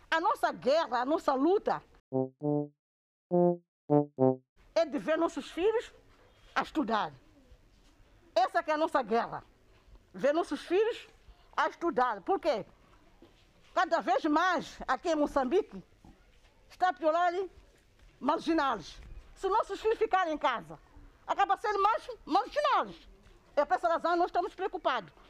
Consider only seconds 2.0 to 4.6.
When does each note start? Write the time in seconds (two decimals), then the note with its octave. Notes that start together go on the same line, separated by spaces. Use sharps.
2.13 C3
2.43 D3
3.32 F3
3.90 D3
4.20 C3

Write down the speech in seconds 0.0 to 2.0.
A nossa guerra, a nossa luta